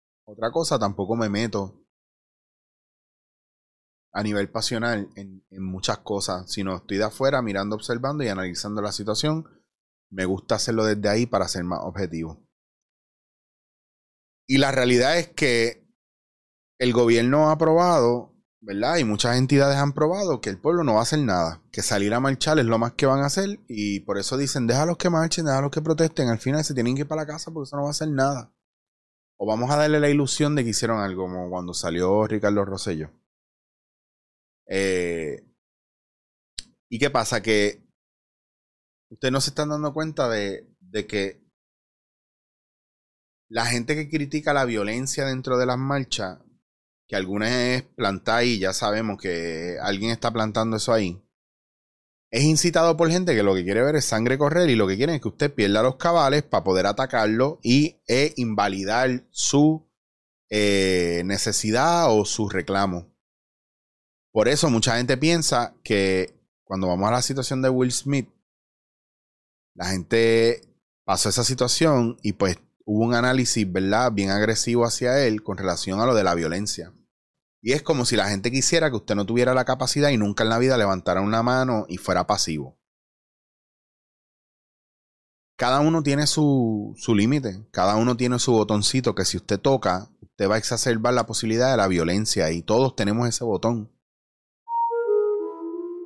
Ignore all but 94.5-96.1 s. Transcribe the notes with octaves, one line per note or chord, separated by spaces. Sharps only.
A#5
A#4
G#4
E4
F4